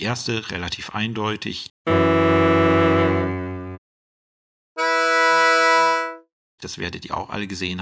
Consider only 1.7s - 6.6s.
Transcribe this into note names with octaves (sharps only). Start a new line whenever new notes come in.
F#2 E3
E4 B4